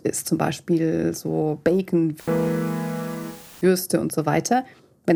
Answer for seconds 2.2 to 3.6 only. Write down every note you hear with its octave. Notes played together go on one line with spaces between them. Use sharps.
E3 G#3 A#3 B4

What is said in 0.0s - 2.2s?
ist, zum Beispiel so Bacon,